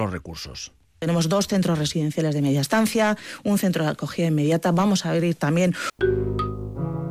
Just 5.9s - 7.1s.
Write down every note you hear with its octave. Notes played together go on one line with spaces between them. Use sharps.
G#1 F#4 G4
D#6
C#3 E3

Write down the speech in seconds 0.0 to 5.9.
los recursos. Tenemos dos centros residenciales de media estancia, un centro de acogida inmediata. Vamos a abrir también